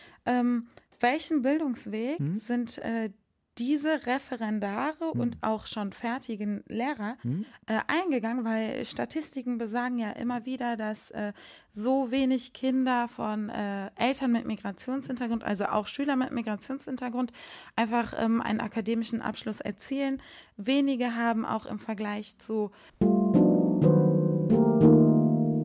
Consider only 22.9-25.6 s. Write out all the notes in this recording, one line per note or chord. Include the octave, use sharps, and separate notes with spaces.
G3 A3 F4
F3 B3 D4 D#4 F#4
D#3 F#3 F#4 B4 C5
A3 A#3 G4 A#4
D#3 A3 A#3 D#4 F4